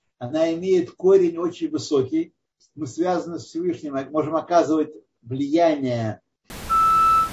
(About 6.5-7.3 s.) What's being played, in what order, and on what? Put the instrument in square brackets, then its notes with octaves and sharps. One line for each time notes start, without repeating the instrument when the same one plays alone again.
[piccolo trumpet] E6